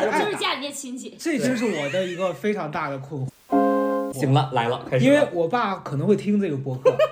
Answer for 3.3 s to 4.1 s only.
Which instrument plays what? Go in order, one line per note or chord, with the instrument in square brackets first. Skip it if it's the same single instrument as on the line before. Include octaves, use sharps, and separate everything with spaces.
[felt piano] G#3 C#4 F5 [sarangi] C5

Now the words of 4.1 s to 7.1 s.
行了，来了，开始。因为我爸可能会听这个播客，